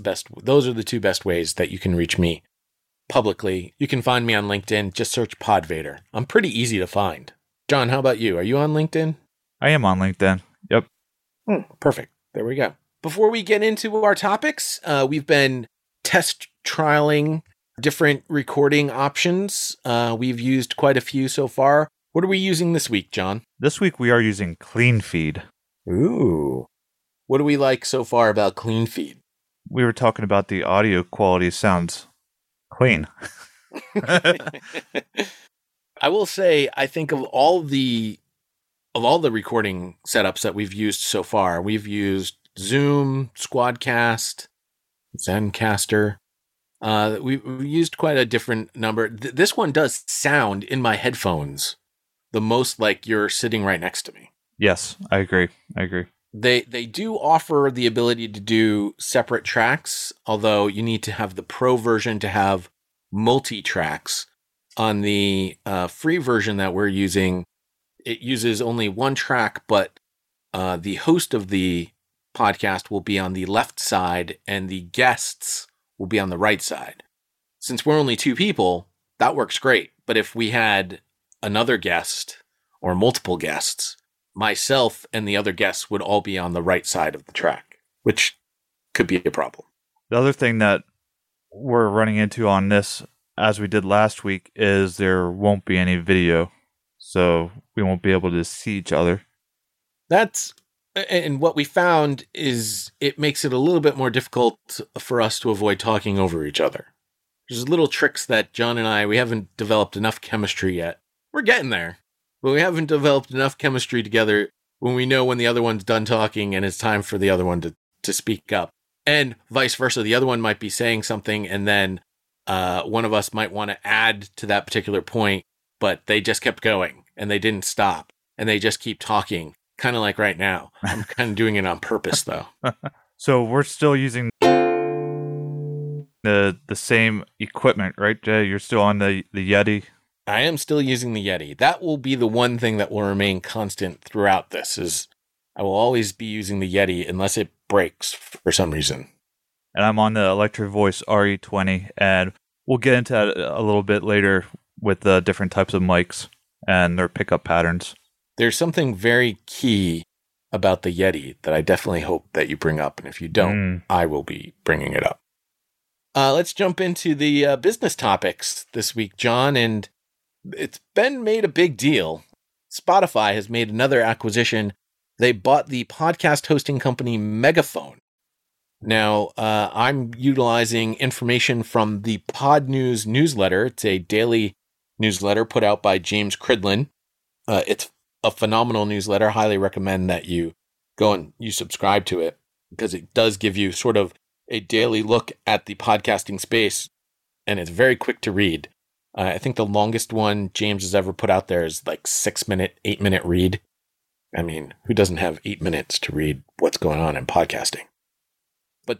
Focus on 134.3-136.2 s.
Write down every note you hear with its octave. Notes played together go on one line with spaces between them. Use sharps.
D3 C4 F4 A4